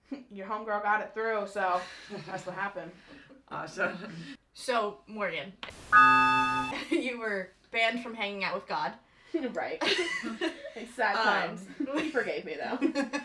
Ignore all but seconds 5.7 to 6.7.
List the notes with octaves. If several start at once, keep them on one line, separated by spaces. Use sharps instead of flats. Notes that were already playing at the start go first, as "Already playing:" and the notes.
C3 A5 D#6 F#6 G#6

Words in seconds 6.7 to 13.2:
you were banned from hanging out with God. right. Sad Um, times. he forgave me though.